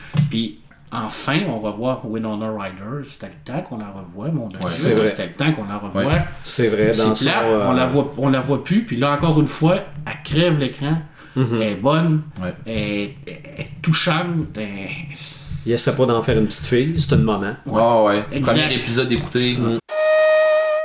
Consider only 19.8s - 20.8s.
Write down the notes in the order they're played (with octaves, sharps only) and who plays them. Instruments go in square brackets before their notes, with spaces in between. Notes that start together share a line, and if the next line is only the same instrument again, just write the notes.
[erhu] D#5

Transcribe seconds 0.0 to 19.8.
Puis, enfin, on va voir Winona Ryder. C'était le temps qu'on la revoie, mon Dieu. c'est vrai. C'était le temps qu'on la. Ouais. C'est vrai, dans C'est son... plat, euh, on la voit, on la voit plus. Puis là, encore une fois, elle crève l'écran. Mhm. Elle est bonne. Ouais. Elle, est- touchante. Il essaie pas d'en faire une petite fille, c'est une maman. Ouais, ouais. Exact. Premier épisode écouté,